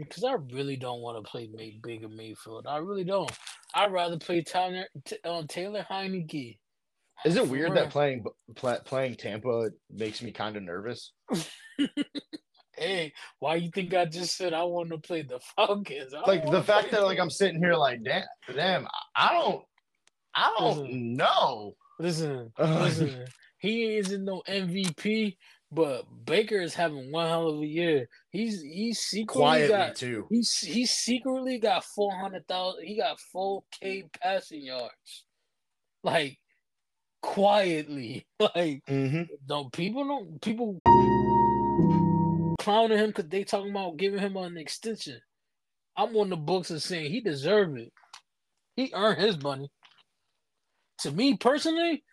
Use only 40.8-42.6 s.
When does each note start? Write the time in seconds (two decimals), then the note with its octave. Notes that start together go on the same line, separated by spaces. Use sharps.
40.86 C#2 B2 A#5
41.78 G2 E3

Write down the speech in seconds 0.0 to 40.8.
because I really don't want to play May Bigger Mayfield. I really don't. I'd rather play Tyler, T- uh, Taylor Heinicke. Is it weird that playing pla- playing Tampa makes me kind of nervous? Hey, why you think I just said I want to play the Falcons? I Like the fact that like I'm sitting here like damn, damn I don't, I don't Listen. know. Listen, listen. he isn't no MVP, but Baker is having one hell of a year. He's he's secretly Quietly got too. he's he's secretly got four hundred thousand. He got four K passing yards, like quietly. Like Mm-hmm. don't people don't people